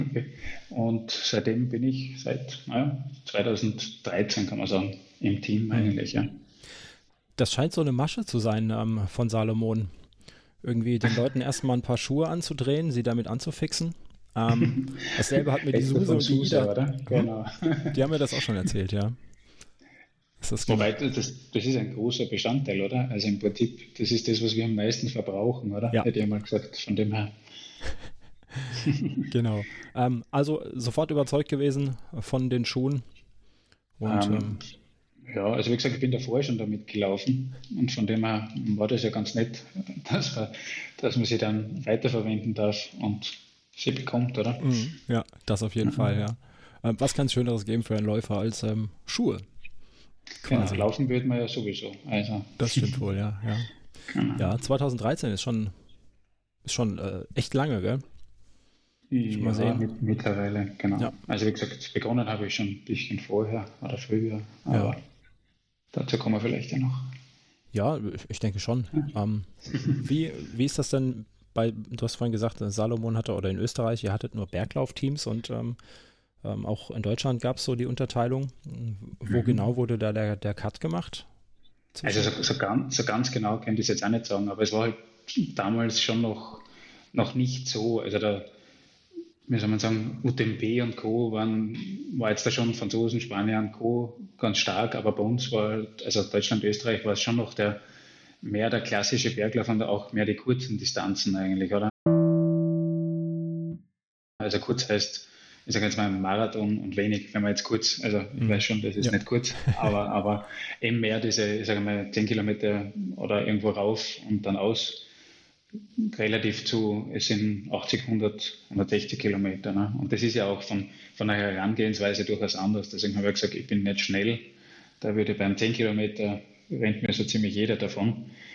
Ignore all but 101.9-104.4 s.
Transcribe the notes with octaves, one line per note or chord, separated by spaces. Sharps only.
E3 E4 D5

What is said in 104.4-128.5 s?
Also kurz heißt ich sage jetzt mal Marathon und wenig, wenn man jetzt kurz, also ich mhm. weiß schon, das ist ja. nicht kurz, aber, aber eben mehr diese, ich sage mal, 10 Kilometer oder irgendwo rauf und dann aus, relativ zu, es sind 80, 100, 160 Kilometer. Ne? Und das ist ja auch von, von der Herangehensweise durchaus anders. Deswegen habe ich gesagt, ich bin nicht schnell. Da würde beim 10 Kilometer rennt mir so ziemlich jeder davon.